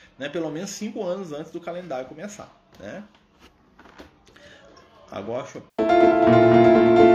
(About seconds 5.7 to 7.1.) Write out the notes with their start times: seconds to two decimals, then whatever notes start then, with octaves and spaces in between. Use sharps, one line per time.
5.79 A3 E4
5.89 F4
6.00 A3 E4
6.11 F4
6.22 A#2 E4
6.33 F4
6.42 E4
6.51 A#2 F4
6.64 E4
6.75 A3 F4
6.86 E4
6.96 A3 F4